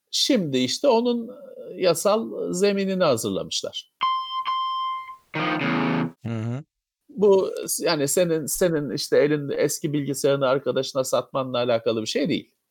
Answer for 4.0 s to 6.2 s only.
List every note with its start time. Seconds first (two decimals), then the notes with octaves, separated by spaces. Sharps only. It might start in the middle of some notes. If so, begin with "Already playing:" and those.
4.03 C6
4.47 C6
5.35 D#3 F3
5.61 E2 C#3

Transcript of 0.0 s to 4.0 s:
Şimdi işte onun yasal zeminini hazırlamışlar.